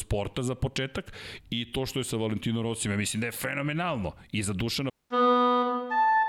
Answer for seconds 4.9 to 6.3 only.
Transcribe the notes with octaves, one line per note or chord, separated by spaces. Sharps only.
B3
A5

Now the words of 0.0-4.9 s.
sporta za početak i to što je sa Valentino Rosijem, ja mislim da je fenomenalno i za Dušana